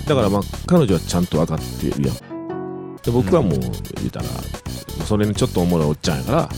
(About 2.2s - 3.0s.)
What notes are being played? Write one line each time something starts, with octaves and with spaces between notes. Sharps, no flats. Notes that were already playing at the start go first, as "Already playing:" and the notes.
Already playing: F#1
E4
F#2 C#3 F#4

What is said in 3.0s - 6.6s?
で僕はもう言うたらそれにちょっとおもろいおっちゃんやから。